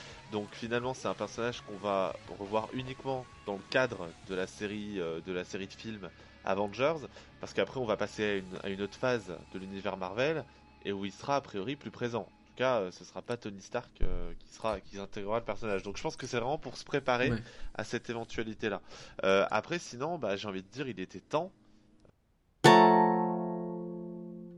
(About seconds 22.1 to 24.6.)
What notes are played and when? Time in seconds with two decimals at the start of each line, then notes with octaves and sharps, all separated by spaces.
22.64 F3 A3 C#5 F#5 A5 A#5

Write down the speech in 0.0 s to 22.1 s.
Donc finalement, c'est un personnage qu'on va revoir uniquement dans le cadre de la série euh, de la série de films Avengers parce qu'après on va passer à une, à une autre phase de l'univers Marvel et où il sera a priori plus présent. Tout cas, euh, ce sera pas Tony Stark euh, qui sera qui intégrera le personnage. Donc je pense que c'est vraiment pour se préparer Ouais. à cette éventualité-là. Euh, après, sinon, bah, j'ai envie de dire, il était temps